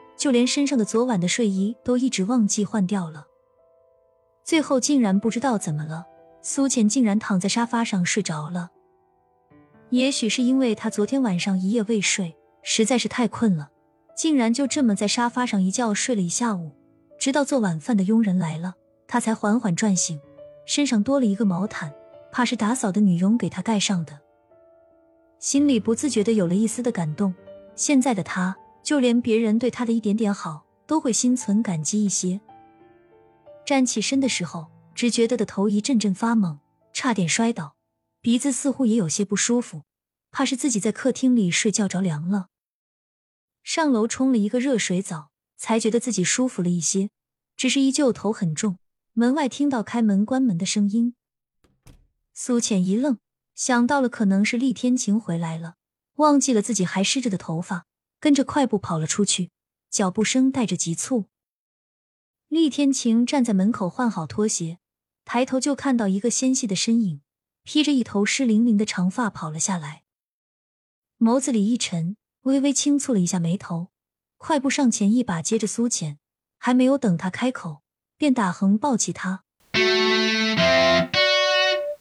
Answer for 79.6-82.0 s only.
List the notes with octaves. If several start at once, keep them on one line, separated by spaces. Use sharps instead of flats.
A3 F#4
F3 C4 E5
F#4 D5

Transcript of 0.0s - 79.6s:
就连身上的昨晚的睡衣都一直忘记换掉了。最后竟然不知道怎么了，苏浅竟然躺在沙发上睡着了。也许是因为他昨天晚上一夜未睡，实在是太困了，竟然就这么在沙发上一觉睡了一下午，直到做晚饭的佣人来了，他才缓缓转醒，身上多了一个毛毯。怕是打扫的女佣给他盖上的，心里不自觉的有了一丝的感动。现在的他，就连别人对他的一点点好，都会心存感激一些。站起身的时候，只觉得的头一阵阵发懵，差点摔倒，鼻子似乎也有些不舒服，怕是自己在客厅里睡觉着凉了。上楼冲了一个热水澡，才觉得自己舒服了一些，只是依旧头很重。门外听到开门关门的声音，苏浅一愣，想到了可能是厉天晴回来了，忘记了自己还湿着的头发，跟着快步跑了出去，脚步声带着急促。厉天晴站在门口换好拖鞋，抬头就看到一个纤细的身影，披着一头湿淋淋的长发跑了下来，眸子里一沉。微微轻蹙了一下眉头，快步上前，一把接着苏浅，还没有等他开口，便打横抱起他